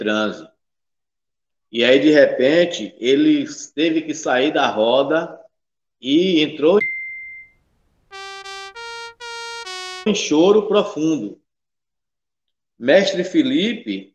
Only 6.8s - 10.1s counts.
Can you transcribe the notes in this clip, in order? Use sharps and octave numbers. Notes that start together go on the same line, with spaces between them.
C7
G4
G4
A#4
A#4
F#4